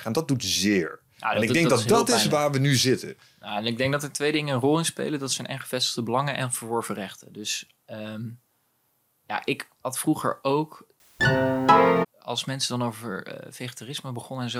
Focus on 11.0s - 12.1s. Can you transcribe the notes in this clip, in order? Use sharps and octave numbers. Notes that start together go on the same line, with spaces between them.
C3 A5 A#5 F#6 A6
F3 A3 A#4 G#5 B5 E6